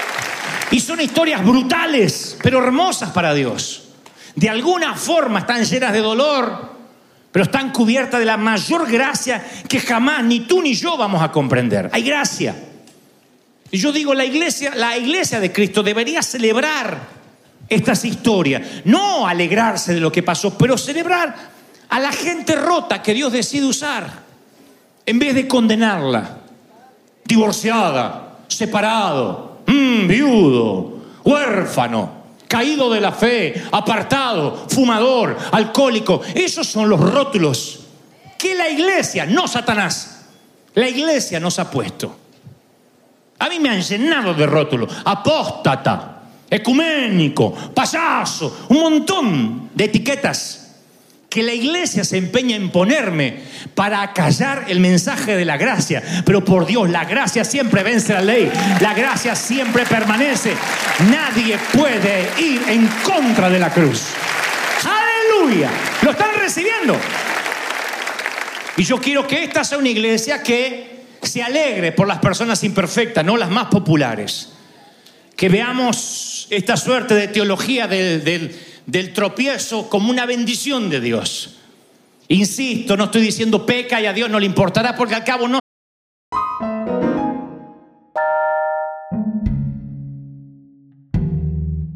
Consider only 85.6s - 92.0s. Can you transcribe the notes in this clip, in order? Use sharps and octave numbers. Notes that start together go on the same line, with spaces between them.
B5 C6 D#6
A3 E5
F#3 B3 A#4 D#5
D3 F3 A#3 C4 D#4
D#4 G#5
D#5 G5 A#5 F6 A6
F3 G#3 A3
C#3
D#2 D3 F3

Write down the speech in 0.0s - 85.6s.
Y son historias brutales, pero hermosas para Dios. De alguna forma están llenas de dolor, pero están cubiertas de la mayor gracia que jamás ni tú ni yo vamos a comprender. Hay gracia. Y yo digo, la iglesia, la iglesia de Cristo debería celebrar estas historias, no alegrarse de lo que pasó, pero celebrar a la gente rota que Dios decide usar, en vez de condenarla. divorciada, separado, mm, viudo, huérfano, caído de la fe, apartado, fumador, alcohólico. Esos son los rótulos que la iglesia, no Satanás, la iglesia nos ha puesto. A mí me han llenado de rótulos. Apóstata, ecuménico, payaso, un montón de etiquetas que la iglesia se empeña en ponerme para acallar el mensaje de la gracia. Pero por Dios, la gracia siempre vence la ley. La gracia siempre permanece. Nadie puede ir en contra de la cruz. Aleluya. ¿Lo están recibiendo? Y yo quiero que esta sea una iglesia que se alegre por las personas imperfectas, no las más populares. Que veamos esta suerte de teología del, del del tropiezo como una bendición de Dios. Insisto, no estoy diciendo peca y a Dios no le importará, porque al cabo no